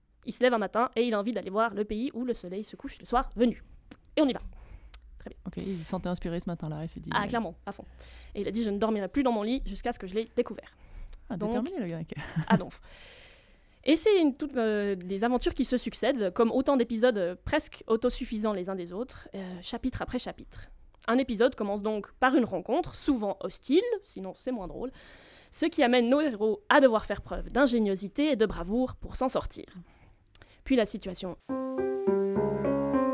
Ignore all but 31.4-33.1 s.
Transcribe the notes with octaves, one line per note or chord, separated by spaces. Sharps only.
C4
G4
G3
C#2
C#4
C4